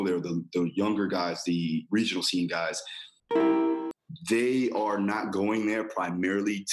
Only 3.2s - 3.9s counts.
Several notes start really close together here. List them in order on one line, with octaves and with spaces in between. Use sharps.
A#4 E4 G4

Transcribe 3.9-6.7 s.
they are not going there primarily